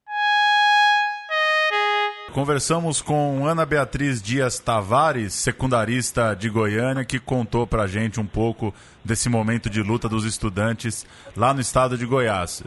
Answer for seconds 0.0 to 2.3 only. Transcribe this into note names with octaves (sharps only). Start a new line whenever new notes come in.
G#5
D#5
G#4